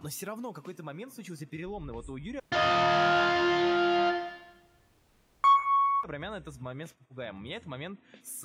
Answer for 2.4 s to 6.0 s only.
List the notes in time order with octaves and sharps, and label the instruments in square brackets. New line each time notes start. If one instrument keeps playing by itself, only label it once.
[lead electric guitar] F4 D#5
[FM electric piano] C#6